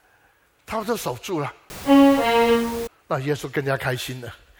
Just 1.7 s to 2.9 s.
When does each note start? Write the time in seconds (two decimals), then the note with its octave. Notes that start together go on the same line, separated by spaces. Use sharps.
1.87 C#4
2.21 A#3